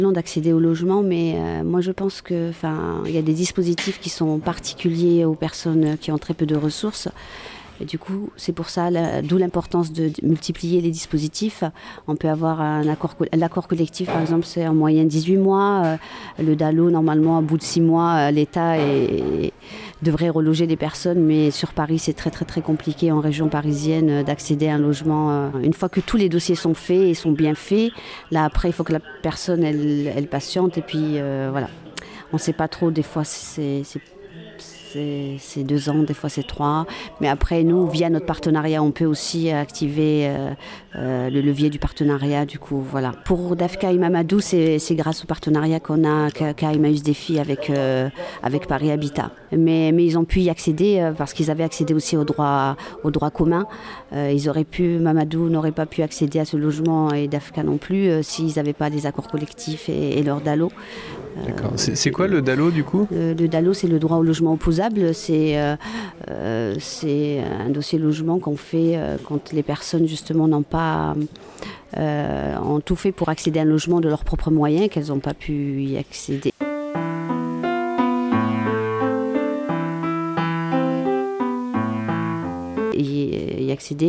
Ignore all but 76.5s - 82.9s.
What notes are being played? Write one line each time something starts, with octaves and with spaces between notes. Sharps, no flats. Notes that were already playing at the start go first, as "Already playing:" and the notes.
D4
E3
B3
F4
B3
A2
A3
C4
D4
E3
E4
E3
C4
G4
B3
A2
E3
F2
A3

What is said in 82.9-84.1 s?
y, accéder,